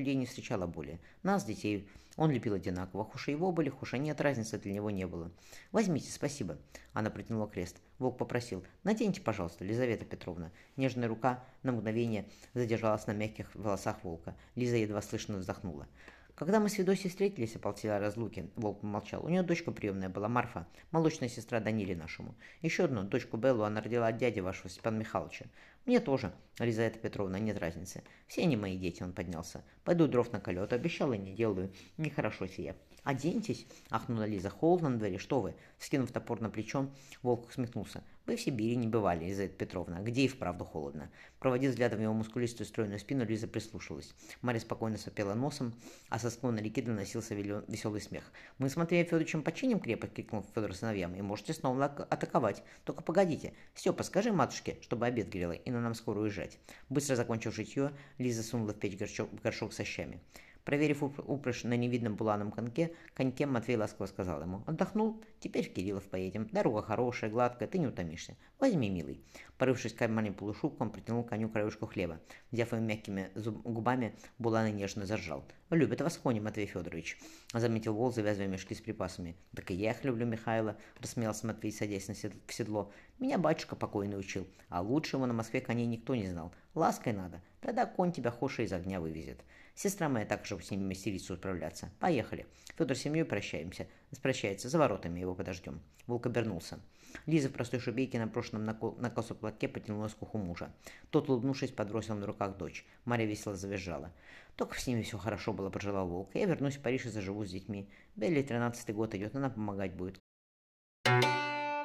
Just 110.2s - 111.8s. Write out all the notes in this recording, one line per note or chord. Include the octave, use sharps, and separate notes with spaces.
B2
D4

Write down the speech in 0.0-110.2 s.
людей не встречала более. Нас, детей, он любил одинаково. Хуша его были, хуша нет, разницы для него не было. Возьмите, спасибо. Она протянула крест. Волк попросил. Наденьте, пожалуйста, Лизавета Петровна. Нежная рука на мгновение задержалась на мягких волосах волка. Лиза едва слышно вздохнула. Когда мы с Федосией встретились, ополтела разлуки, Волк помолчал. У нее дочка приемная была, Марфа, молочная сестра Даниле нашему. Еще одну, дочку Беллу, она родила от дяди вашего Степана Михайловича. Мне тоже, Лизавета Петровна, нет разницы. Все они мои дети, он поднялся. Пойду дров на колет, обещал и не делаю. Нехорошо сие. «Оденьтесь!»– ахнула Лиза. «Холодно на дворе, что вы?» Скинув топор на плечо, Волк усмехнулся. «Вы в Сибири не бывали, Лизавета Петровна. Где и вправду холодно?» Проводив взглядом его мускулистую стройную спину, Лиза прислушалась. Марья спокойно сопела носом, а со склона реки доносился веселый смех. «Мы с Матвеем Федоровичем починим крепость!»– крикнул Федор сыновьям. «И можете снова атаковать. Только погодите. Степа, скажи матушке, чтобы обед грела, и на нам скоро уезжать». Быстро закончив житье, Лиза сунула в печь горшок, горшок со щами. Проверив упряжь на невидном буланом коньке, коньке Матвей ласково сказал ему. «Отдохнул? Теперь в Кириллов поедем. Дорога хорошая, гладкая, ты не утомишься. Возьми, милый». Порывшись в кармане полушубку, он протянул коню краюшку хлеба. Взяв его мягкими губами, булан и нежно заржал. «Любит вас кони, Матвей Федорович»,— заметил Вол, завязывая мешки с припасами. «Так и я их люблю, Михайло»,— рассмеялся Матвей, садясь на седло, седло. «Меня батюшка покойный учил, а лучше его на Москве коней никто не знал. Лаской надо, тогда конь тебя хоша из огня вывезет. Сестра моя также с ними мастерицу справляться. Поехали. Федор с семьей прощаемся. Прощается, за воротами его подождем». Волк обернулся. Лиза в простой шубейке на прошлом на косу платке потянулась к уху мужа. Тот, улыбнувшись, подбросил на руках дочь. Марья весело завизжала. «Только с ними все хорошо было»,— пожелал Волк. «Я вернусь в Париж и заживу с детьми. Белли тринадцатый год идет, она помогать будет.